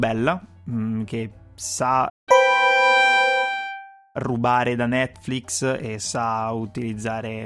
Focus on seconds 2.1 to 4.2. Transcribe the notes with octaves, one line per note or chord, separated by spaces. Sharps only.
B4 C5 G5 B5